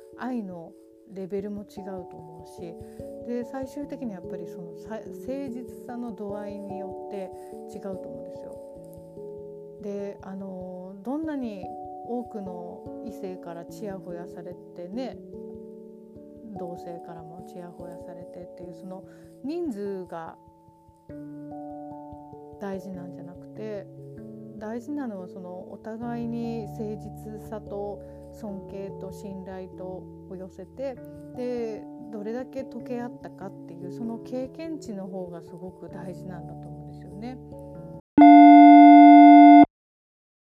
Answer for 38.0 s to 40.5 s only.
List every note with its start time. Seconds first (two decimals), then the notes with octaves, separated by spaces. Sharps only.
38.18 D4 F5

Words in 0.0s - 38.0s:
愛のレベルも違うと思うしで最終的にやっぱりその誠実さの度合いによって違うと思うんですよ。であのどんなに多くの異性からちやほやされてね同性からもちやほやされてっていうその人数が大事なんじゃなくて大事なのはそのお互いに誠実さと尊敬と信頼とを寄せてでどれだけ溶け合ったかっていうその経験値の方がすごく大事なんだと思うんですよね。